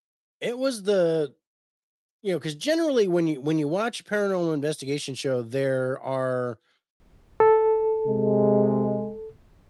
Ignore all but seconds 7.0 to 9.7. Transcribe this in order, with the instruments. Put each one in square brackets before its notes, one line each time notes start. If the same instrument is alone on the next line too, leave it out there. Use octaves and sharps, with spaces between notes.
[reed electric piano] A4
[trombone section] C3 G#3